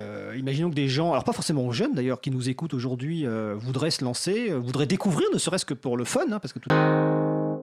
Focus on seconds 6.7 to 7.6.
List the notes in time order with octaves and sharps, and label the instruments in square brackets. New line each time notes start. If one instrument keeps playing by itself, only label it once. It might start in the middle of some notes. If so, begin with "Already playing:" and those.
Already playing: [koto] D#3 G#3 C4 D#4 F#4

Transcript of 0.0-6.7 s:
Euh, imaginons que des gens, alors pas forcément jeunes d'ailleurs, qui nous écoutent aujourd'hui, euh, voudraient se lancer, voudraient découvrir, ne serait-ce que pour le fun, hein, parce que tout